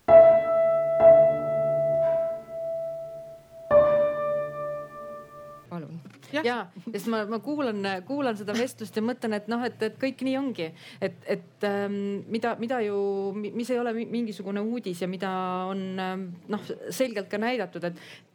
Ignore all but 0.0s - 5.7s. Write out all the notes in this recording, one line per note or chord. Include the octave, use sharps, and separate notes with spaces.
E5
E5
D5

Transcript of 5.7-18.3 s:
palun. ja, sest ma, ma kuulan, kuulan seda vestlust ja mõtlen, et noh, et, et kõik nii ongi, et, et ähm, mida, mida ju, mis ei ole mingisugune uudis ja mida on ähm, noh, selgelt ka näidatud, et